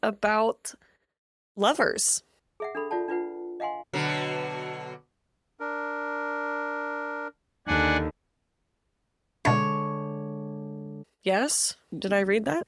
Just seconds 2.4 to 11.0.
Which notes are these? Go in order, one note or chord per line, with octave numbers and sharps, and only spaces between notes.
G#4 E5 F#5
D4 A4 B5
F4 D5 F#5 A5
D4 F4 B4 F#5
D#5 F5 F#5 G#5 C6
B2 D3 F#3
D4 A#4
D#2 D3 D4 F#5 G#5
B2 D3 G#3 D4 E4 C#5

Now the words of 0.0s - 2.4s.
about lovers.